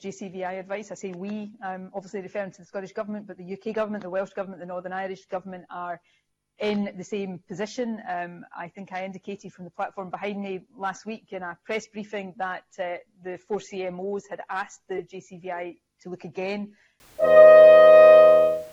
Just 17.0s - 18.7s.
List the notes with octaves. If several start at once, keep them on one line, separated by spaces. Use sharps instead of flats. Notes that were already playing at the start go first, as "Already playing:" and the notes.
E2 C5 D#5